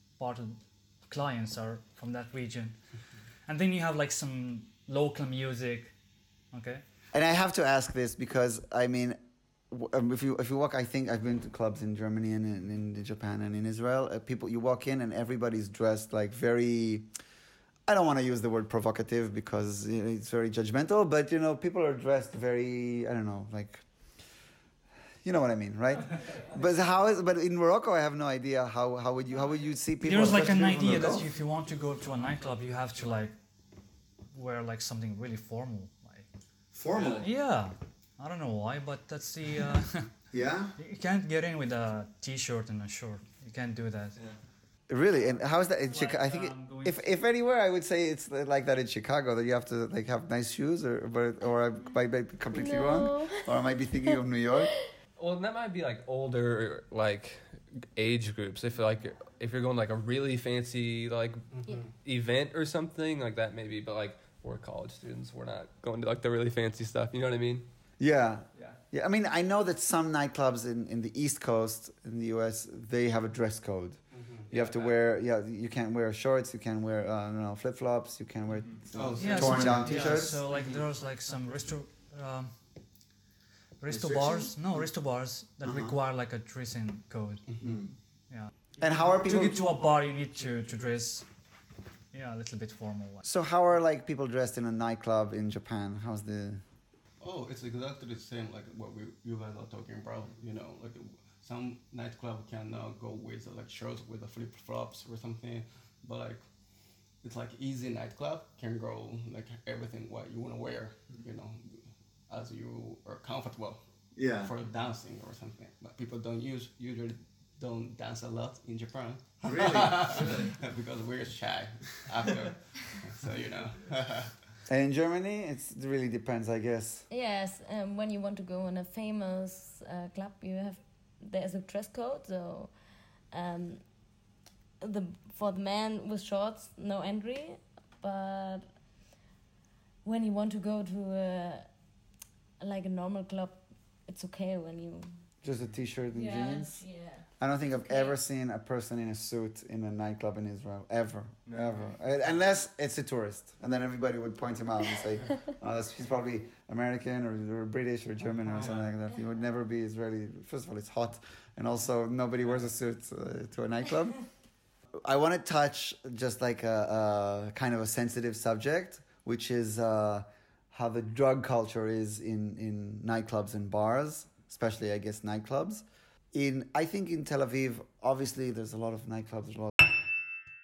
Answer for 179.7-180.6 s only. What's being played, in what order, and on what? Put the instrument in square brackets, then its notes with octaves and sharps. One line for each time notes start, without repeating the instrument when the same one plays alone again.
[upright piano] E7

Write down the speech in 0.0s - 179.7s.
part of clients are from that region, and then you have like some local music. Okay. And I have to ask this because I mean, um, if you if you walk, I think I've been to clubs in Germany and in, in Japan and in Israel. Uh, people, you walk in and everybody's dressed like very. I don't want to use the word provocative because you know, it's very judgmental, but you know, people are dressed very. I don't know, like. You know what I mean, right? but how is? But in Morocco, I have no idea how how would you how would you see people? There's like an idea that if you want to go to a nightclub, you have to like wear like something really formal. Like formal. yeah, I don't know why, but that's the uh, Yeah. you can't get in with a t-shirt and a short. You can't do that. Really? And how is that in Like, Chicago? I think um, it- going if if anywhere, I would say it's like that in Chicago that you have to like have nice shoes, or but or I might be completely No. wrong, or I might be thinking of New York. Well, that might be like older like age groups. If like if you're going like a really fancy like mm-hmm. event or something like that, maybe. But like we're college students, we're not going to like the really fancy stuff. You know what I mean? Yeah. Yeah. Yeah, I mean, I know that some nightclubs in, in the East Coast in the U.S. they have a dress code. You have to wear, yeah, you can't wear shorts, you can't wear, uh, I know, flip flops, you can wear Oh, Yeah, torn so- down yeah, t-shirts. so like there's like some resto, um, resto bars. No, resto bars that Uh-huh. require like a dressing code. Mhm. Yeah. And how are people To get to a bar, you need to to dress. Yeah, a little bit formal. So how are like people dressed in a nightclub in Japan? How's the? Oh, it's exactly the same like what we you guys are talking about. You know, like some nightclub can uh, go with uh, like shirts with the flip flops or something, but like it's like easy nightclub can go like everything what you want to wear. You know, as you are comfortable. Yeah. For dancing or something, but people don't use usually don't dance a lot in Japan. Really? because we're shy after, so you know. And in Germany, it really depends, I guess. Yes, um, when you want to go in a famous uh, club, you have there's a dress code. So, um, the for the man with shorts, no entry, but when you want to go to a like a normal club, it's okay when you Just a t-shirt and jeans. yeah. I don't think I've Okay. ever seen a person in a suit in a nightclub in Israel. Ever, ever, Uh, unless it's a tourist, and then everybody would point him out and say, oh, that's, "He's probably American or, or British or German or something like that." He would never be Israeli. First of all, it's hot, and also nobody wears a suit uh, to a nightclub. I want to touch just like a, a kind of a sensitive subject, which is uh, how the drug culture is in, in nightclubs and bars, especially, I guess, nightclubs. In I think in Tel Aviv, obviously, there's a lot of nightclubs, there's a lot